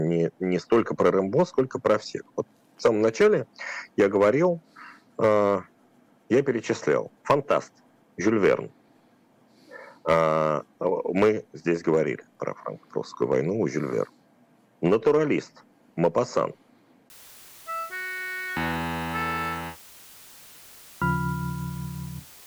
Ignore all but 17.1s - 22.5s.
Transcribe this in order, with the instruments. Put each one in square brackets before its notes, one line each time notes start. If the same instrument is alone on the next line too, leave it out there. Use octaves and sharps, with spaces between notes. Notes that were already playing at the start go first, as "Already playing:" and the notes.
[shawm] E5
F#4
[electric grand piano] E2
[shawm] A4
[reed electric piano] D#2 C#3 F3 B5 F6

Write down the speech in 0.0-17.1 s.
не, не столько про Рэмбо, сколько про всех. Вот в самом начале я говорил, э, я перечислял. Фантаст, Жюль Верн. Э, мы здесь говорили про франко-прусскую войну у Жюль Верн. Натуралист, Мапасан,